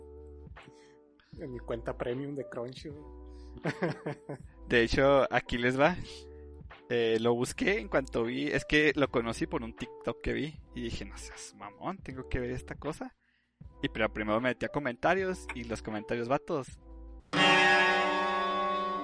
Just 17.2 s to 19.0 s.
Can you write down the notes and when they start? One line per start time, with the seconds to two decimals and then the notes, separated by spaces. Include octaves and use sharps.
17.33 G2 F#3